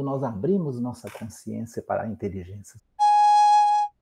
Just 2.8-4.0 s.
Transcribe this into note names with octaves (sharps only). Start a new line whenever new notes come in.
G#5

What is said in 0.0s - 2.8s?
nós abrimos nossa consciência para a inteligência